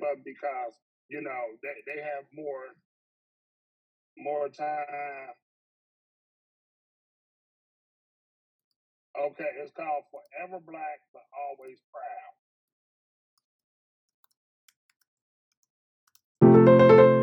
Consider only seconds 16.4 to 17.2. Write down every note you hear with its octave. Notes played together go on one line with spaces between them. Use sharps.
C3 F3 A3 G4
A4
C5
C5
A4
C5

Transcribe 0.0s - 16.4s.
up because you know they, they have more more time. Okay, it's called Forever Black but Always Proud.